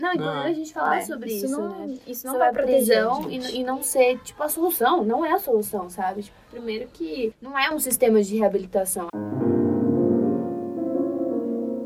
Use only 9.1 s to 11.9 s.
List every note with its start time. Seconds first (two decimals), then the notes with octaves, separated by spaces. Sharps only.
9.13 G#2
9.32 C3
9.40 G2 A#2
9.68 G#2 C3
9.81 A#2 C#3
9.94 F3 G#3
10.08 G3 A#3
10.22 C#4 F4
10.77 C4 E4
10.94 C#4 F4
11.13 C4 E4
11.31 A#3 C#4
11.44 A#3 C#4
11.58 C4 E4